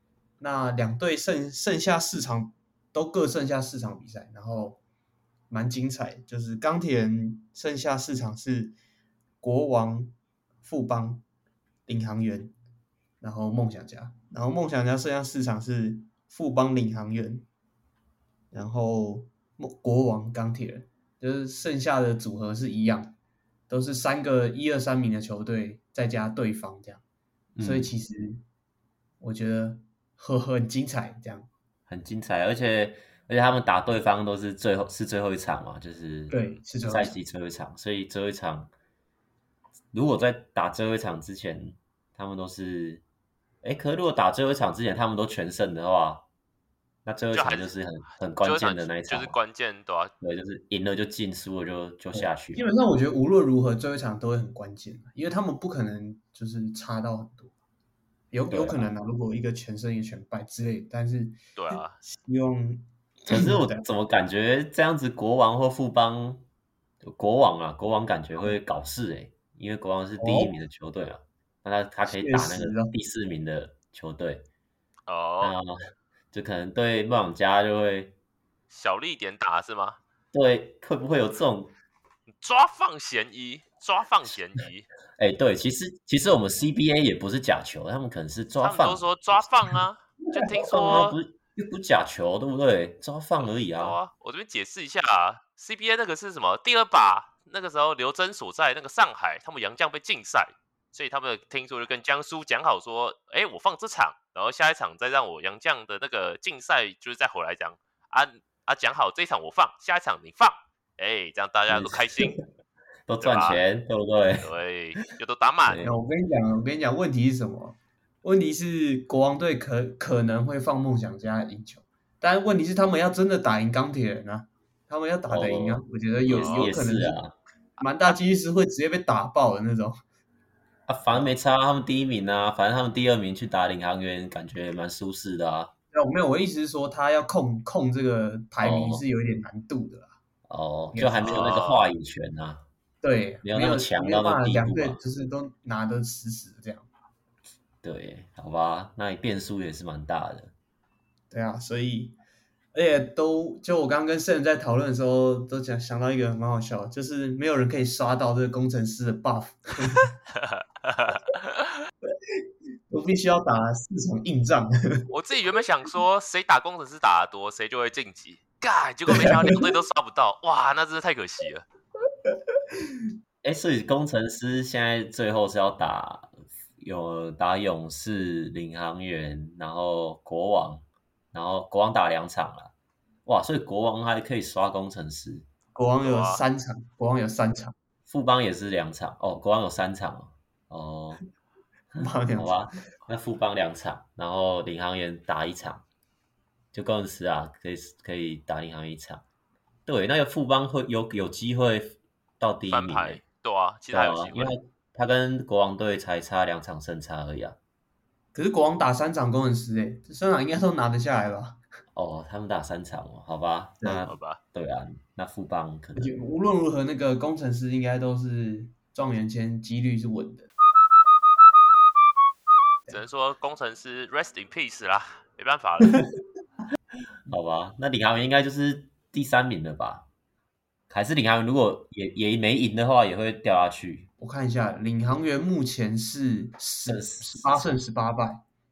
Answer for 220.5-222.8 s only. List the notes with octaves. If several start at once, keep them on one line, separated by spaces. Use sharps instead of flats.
D#6
E6
E6
D#6
D#6
E6
D#6
E6
D#6
D6
C#6
D#6
C#6
D6